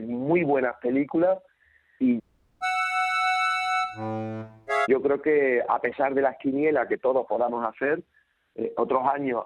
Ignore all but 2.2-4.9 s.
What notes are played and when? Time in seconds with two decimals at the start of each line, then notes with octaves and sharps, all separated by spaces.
2.62 F#5 E6
3.94 A2
4.69 G#4 C#5 E5 F5